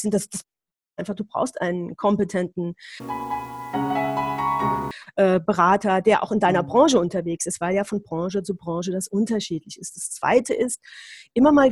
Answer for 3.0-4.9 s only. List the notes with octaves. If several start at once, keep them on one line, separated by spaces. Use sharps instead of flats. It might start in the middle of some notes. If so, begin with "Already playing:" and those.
Already playing: B2 A#3 C#4
G#5 B5
G#5 B5
C#3 G#3 C#4 F#5 A#5
F#5
E5 G#5
G#5 B5
A#5 C#6
C#2 B2 G#3 A#5 C#6